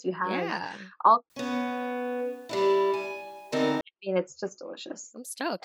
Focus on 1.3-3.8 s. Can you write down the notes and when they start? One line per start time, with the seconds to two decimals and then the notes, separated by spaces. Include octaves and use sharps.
1.36 B3 C#4
2.49 G3 D4 E4
2.94 G#5
3.52 D3 E3 C4 D#4 A4 A#4